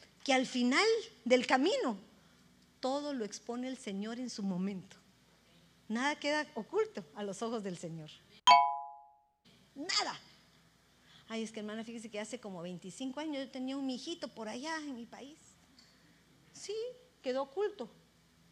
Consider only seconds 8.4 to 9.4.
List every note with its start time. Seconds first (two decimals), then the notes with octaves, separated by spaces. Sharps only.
8.47 F5 G#5 B5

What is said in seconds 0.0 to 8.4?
que al final del camino todo lo expone el Señor en su momento. Nada queda oculto a los ojos del Señor.